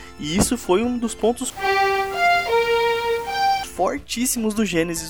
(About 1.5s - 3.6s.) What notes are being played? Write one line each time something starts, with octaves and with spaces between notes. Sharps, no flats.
G4
F5
A#4
G5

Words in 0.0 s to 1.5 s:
E isso foi um dos pontos